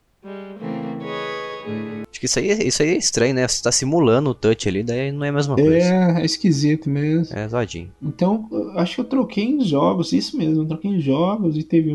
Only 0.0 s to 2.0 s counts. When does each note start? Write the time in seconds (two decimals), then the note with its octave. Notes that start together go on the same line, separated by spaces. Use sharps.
0.24 G3 G#3
0.59 C#3 E3 A3 A#3 C4
1.03 G#4 B4 C#5 D#5
1.62 A2 D3 A3 G#4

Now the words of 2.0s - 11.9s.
Acho que isso aí, isso aí é estranho, né? Você tá simulando o touch ali, daí não é a mesma coisa. É, é esquisito mesmo. É, zoadinho. Então, acho que eu troquei em jogos, isso mesmo, eu troquei em jogos e teve